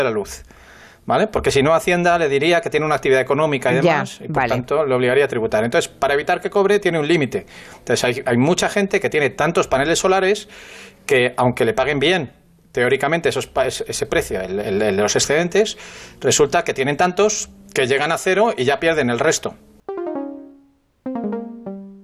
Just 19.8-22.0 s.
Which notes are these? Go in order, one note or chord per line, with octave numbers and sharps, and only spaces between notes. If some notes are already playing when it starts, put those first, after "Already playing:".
G4
F4
D#4
C#4
C4
A#3
G#3
A#3
G3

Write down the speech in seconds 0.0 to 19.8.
la luz. ¿Vale? Porque si no, Hacienda le diría que tiene una actividad económica y demás, y por tanto le obligaría a tributar. Entonces, para evitar que cobre, tiene un límite. Entonces, hay, hay mucha gente que tiene tantos paneles solares que, aunque le paguen bien, teóricamente, esos, ese precio, el, de los excedentes, resulta que tienen tantos que llegan a cero y ya pierden el resto.